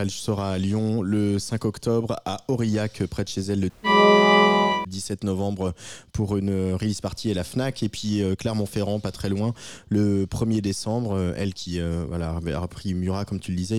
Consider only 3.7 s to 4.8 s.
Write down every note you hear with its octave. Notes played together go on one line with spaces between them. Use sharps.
E2 F#3 G#3 B5 D6